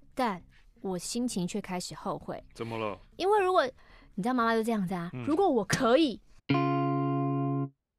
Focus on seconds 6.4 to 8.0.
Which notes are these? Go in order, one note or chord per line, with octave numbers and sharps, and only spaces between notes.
C#3 F4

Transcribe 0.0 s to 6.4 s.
但我心情却开始后悔。怎么了？因为如果你知道妈妈就这样子啊，嗯、如果我可以，